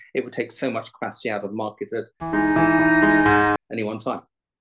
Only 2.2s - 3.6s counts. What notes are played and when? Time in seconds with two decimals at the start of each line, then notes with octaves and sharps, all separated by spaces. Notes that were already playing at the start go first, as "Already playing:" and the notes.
Already playing: E3
2.33 G#3 D#4
2.56 E3
2.79 E3
3.02 G#3
3.26 G#2